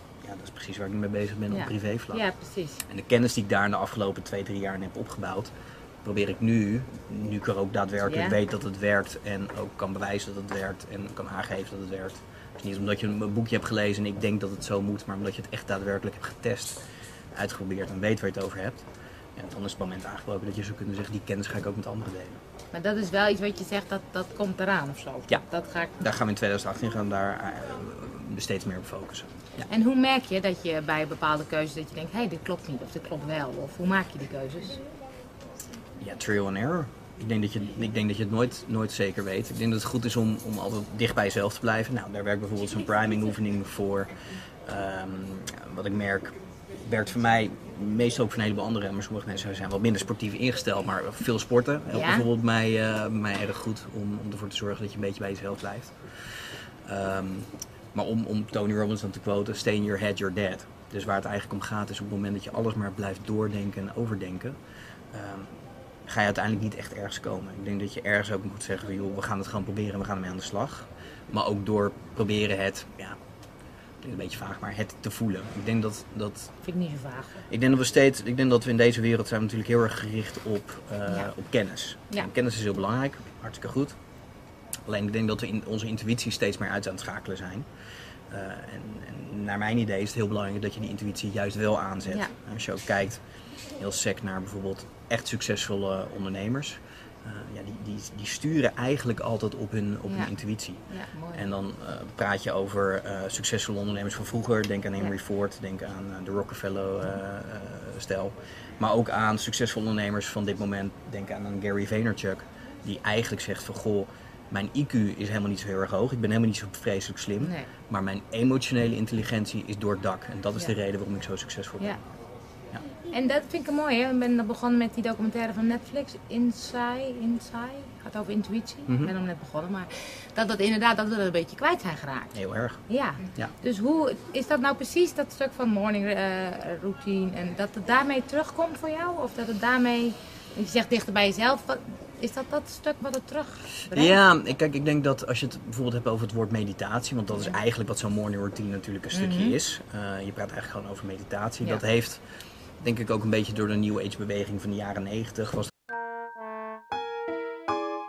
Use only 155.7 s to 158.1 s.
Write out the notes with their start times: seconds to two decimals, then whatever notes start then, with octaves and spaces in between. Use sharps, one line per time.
155.89 A#3 A#5 G6
156.37 A3
156.92 A#4 G#5
157.28 E4
157.68 E4 G#4 D5 G#5 C6 D6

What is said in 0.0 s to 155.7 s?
Ja, dat is precies waar ik nu mee bezig ben Ja. op privévlak. Ja, precies. En de kennis die ik daar in de afgelopen twee, drie jaar heb opgebouwd, probeer ik nu, nu ik er ook daadwerkelijk Ja. weet dat het werkt en ook kan bewijzen dat het werkt en kan aangeven dat het werkt. Dus niet omdat je een boekje hebt gelezen en ik denk dat het zo moet, maar omdat je het echt daadwerkelijk hebt getest, uitgeprobeerd en weet waar je het over hebt. Ja, dan is het moment aangebroken dat je zou kunnen zeggen, die kennis ga ik ook met anderen delen. Maar dat is wel iets wat je zegt, dat, dat komt eraan of zo. Ja. Dat ga ik... Daar gaan we in 2018 gaan daar uh, steeds meer op focussen. Ja. En hoe merk je dat je bij bepaalde keuzes dat je denkt, hé, hey, dit klopt niet of dit klopt wel? Of hoe maak je die keuzes? Ja, trial and error. Ik denk dat je, ik denk dat je het nooit, nooit zeker weet. Ik denk dat het goed is om, om altijd dicht bij jezelf te blijven. Nou, daar werkt bijvoorbeeld zo'n priming oefening voor. Um, wat ik merk, werkt voor mij meestal ook voor een heleboel anderen. Maar sommige mensen zijn wat minder sportief ingesteld. Maar veel sporten helpt Ja. bijvoorbeeld mij, uh, mij erg goed om, om ervoor te zorgen dat je een beetje bij jezelf blijft. Um, maar om, om Tony Robbins dan te quoten, stay in your head, you're dead. Dus waar het eigenlijk om gaat is op het moment dat je alles maar blijft doordenken en overdenken, um, ga je uiteindelijk niet echt ergens komen. Ik denk dat je ergens ook moet zeggen van joh, we gaan het gewoon proberen en we gaan ermee aan de slag. Maar ook door proberen het, ja, een beetje vaag, maar het te voelen. Ik denk dat, dat Vind ik niet zo vaag. ik denk dat we steeds, ik denk dat we in deze wereld zijn we natuurlijk heel erg gericht op, uh, Ja. op kennis. Ja. En kennis is heel belangrijk, hartstikke goed. Alleen ik denk dat we in onze intuïtie steeds meer uit aan het schakelen zijn. Uh, en, en, naar mijn idee is het heel belangrijk dat je die intuïtie juist wel aanzet. Ja. Als je ook kijkt, heel sec naar bijvoorbeeld echt succesvolle ondernemers. Eh, ja, die, die, die sturen eigenlijk altijd op hun, op Ja. hun intuïtie. Ja. En dan eh, praat je over eh, succesvolle ondernemers van vroeger. Denk aan Henry Ford, denk aan eh, de Rockefeller-stijl. maar ook aan succesvolle ondernemers van dit moment. Denk aan een Gary Vaynerchuk. Die eigenlijk zegt van, goh, mijn IQ is helemaal niet zo heel erg hoog. Ik ben helemaal niet zo vreselijk slim. Nee. Maar mijn emotionele intelligentie is door het dak. En dat is de reden waarom ik zo succesvol ben. En dat vind ik mooi. Hè? Ik ben begonnen met die documentaire van Netflix, Inside. Inside. gaat over intuïtie. Mhm. Ik ben hem net begonnen. Maar dat dat inderdaad dat we dat een beetje kwijt zijn geraakt. Heel erg. Ja. Ja. Dus hoe is dat nou precies dat stuk van morning eh, routine en dat het daarmee terugkomt voor jou? Of dat het daarmee, je zegt dichter bij jezelf, wat, is dat dat stuk wat het terugbrengt? Ja, kijk, ik denk dat als je het bijvoorbeeld hebt over het woord meditatie, want dat is eigenlijk wat zo'n morning routine natuurlijk een stukje Mhm. is. Eh, je praat eigenlijk gewoon over meditatie. Ja. Dat heeft, denk ik, ook een beetje door de New Age beweging van de jaren 90 was